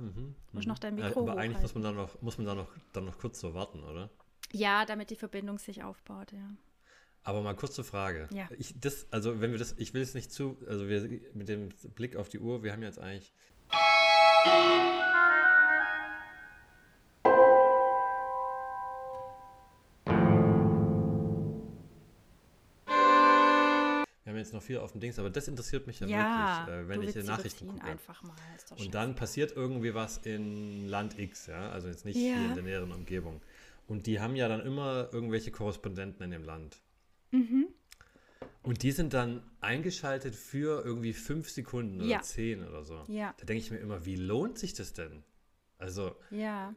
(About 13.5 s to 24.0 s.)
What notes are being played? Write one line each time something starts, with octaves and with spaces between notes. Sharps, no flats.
E5 G#5 C#6
F4 F#5
F#5
F4
D#4
F#5
D#4
G#5
C5 G5 B5
G#1 F2 A2
B3 D4 G4 C5